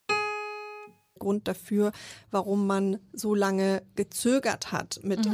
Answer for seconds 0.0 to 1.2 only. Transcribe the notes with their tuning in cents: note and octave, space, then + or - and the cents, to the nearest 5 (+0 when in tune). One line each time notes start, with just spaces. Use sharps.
G#4 +15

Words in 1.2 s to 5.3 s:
Grund dafür, warum man so lange gezögert hat, mit mhm.